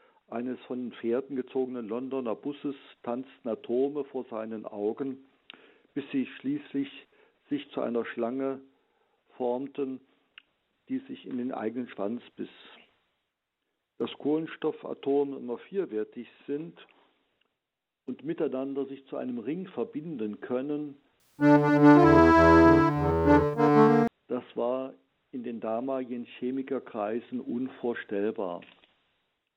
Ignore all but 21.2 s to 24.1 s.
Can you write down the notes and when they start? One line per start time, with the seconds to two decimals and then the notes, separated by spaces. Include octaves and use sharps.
21.41 D3 D4
21.62 D4
21.72 D3
21.82 D4
21.96 F4
22.02 E2 E4
22.34 E2
22.65 D3
22.96 E2
23.25 D3 D4
23.56 D3 A#3
23.76 A3
23.88 A#3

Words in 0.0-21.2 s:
eines von Pferden gezogenen Londoner Busses tanzten Atome vor seinen Augen, bis sie schließlich sich zu einer Schlange formten, die sich in den eigenen Schwanz biss. Dass Kohlenstoffatome immer vierwertig sind und miteinander sich zu einem Ring verbinden können,